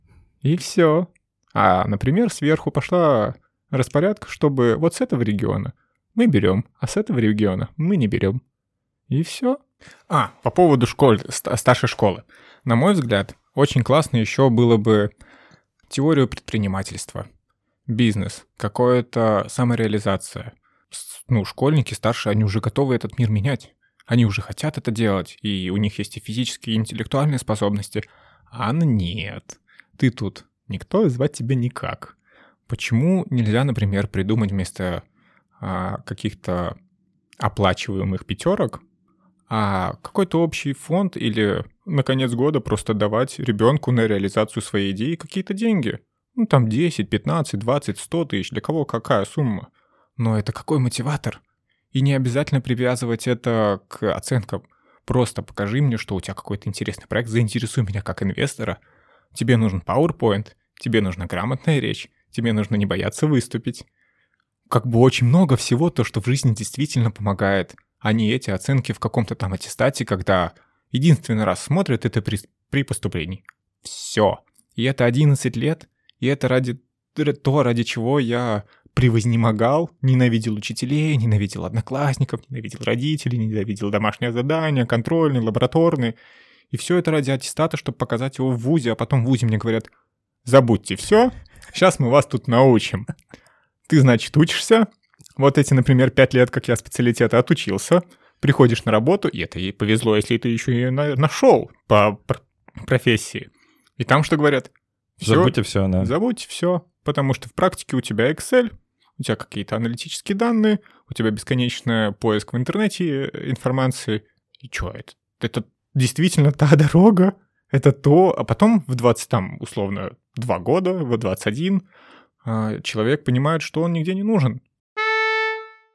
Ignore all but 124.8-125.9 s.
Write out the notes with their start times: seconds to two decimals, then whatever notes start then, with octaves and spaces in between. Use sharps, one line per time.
124.98 A4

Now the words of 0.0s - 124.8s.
И все. А, например, сверху пошла распорядка, чтобы вот с этого региона мы берем, а с этого региона мы не берем. И все. А, по поводу школы, старшей школы. На мой взгляд, очень классно еще было бы теорию предпринимательства, бизнес, какая-то самореализация. Ну, школьники старшие, они уже готовы этот мир менять. Они уже хотят это делать, и у них есть и физические, и интеллектуальные способности. А нет. Ты тут. Никто звать тебя никак. Почему нельзя, например, придумать вместо а, каких-то оплачиваемых пятерок а какой-то общий фонд или на конец года просто давать ребенку на реализацию своей идеи какие-то деньги. Ну там 10, 15, 20, 100 тысяч, для кого какая сумма. Но это какой мотиватор? И не обязательно привязывать это к оценкам. Просто покажи мне, что у тебя какой-то интересный проект, заинтересуй меня как инвестора. Тебе нужен PowerPoint, тебе нужна грамотная речь, тебе нужно не бояться выступить. Как бы очень много всего, то, что в жизни действительно помогает– а не эти оценки в каком-то там аттестате, когда единственный раз смотрят это при, при поступлении. Все. И это 11 лет, и это ради то, ради чего я превознемогал, ненавидел учителей, ненавидел одноклассников, ненавидел родителей, ненавидел домашнее задание, контрольные, лабораторные. И все это ради аттестата, чтобы показать его в ВУЗе, а потом в ВУЗе мне говорят, забудьте все, сейчас мы вас тут научим. Ты, значит, учишься, вот эти, например, пять лет, как я специалитета отучился, приходишь на работу, и это ей повезло, если ты еще и нашел по профессии. И там что говорят? Всё, забудьте все, да. Забудьте все, потому что в практике у тебя Excel, у тебя какие-то аналитические данные, у тебя бесконечный поиск в интернете э, информации. И что это? Это действительно та дорога, это то, а потом в 20, там, условно, 2 года, в 21, а, человек понимает, что он нигде не нужен.